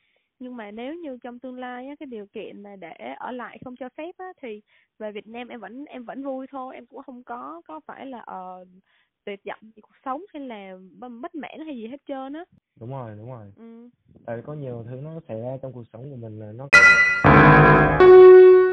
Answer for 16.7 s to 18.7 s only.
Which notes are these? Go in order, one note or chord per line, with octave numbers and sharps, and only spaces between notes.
F6 B6 D#7
G#1 D2
F#4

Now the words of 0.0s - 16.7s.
Nhưng mà nếu như trong tương lai á, cái điều kiện mà để ở lại không cho phép á, thì về Việt Nam em vẫn em vẫn vui thôi. Em cũng không có có phải là ờ tuyệt vọng về cuộc sống hay là bất mãn hay gì hết trơn á. Đúng rồi đúng rồi. Ừ. Tại vì có nhiều thứ nó xảy ra trong cuộc sống của mình là nó